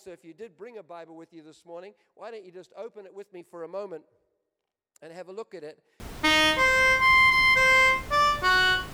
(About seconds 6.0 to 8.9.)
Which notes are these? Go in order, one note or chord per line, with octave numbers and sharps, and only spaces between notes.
D#4
C5
C6
C6
C5
D5
F#4